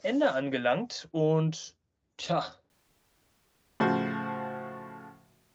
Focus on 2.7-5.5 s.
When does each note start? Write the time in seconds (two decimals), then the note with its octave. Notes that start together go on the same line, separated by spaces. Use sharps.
3.80 A2 C#3 F3 F#4 C5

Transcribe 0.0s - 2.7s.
Ende angelangt und tja,